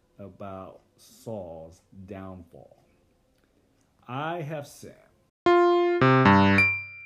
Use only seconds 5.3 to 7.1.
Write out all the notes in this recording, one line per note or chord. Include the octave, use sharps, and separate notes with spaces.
F4
C3
G2
D7